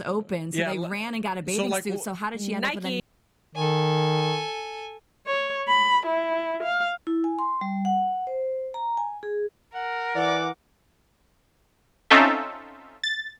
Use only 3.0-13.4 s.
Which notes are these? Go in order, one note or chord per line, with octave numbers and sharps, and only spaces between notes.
D#3 A4 G#5
C#5
B5
E4
F5
E4
G#5
C6
G3
F#5
C5
A#5
G#5
G#4
A#4 F#5
E3 D5 F#5 D6
C4 C#4 D#4 F4 A4 E5
A6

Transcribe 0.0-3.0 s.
open, so Yeah, they li- ran and got a so, bathing like, suit. w- So how did she end up with a Nike.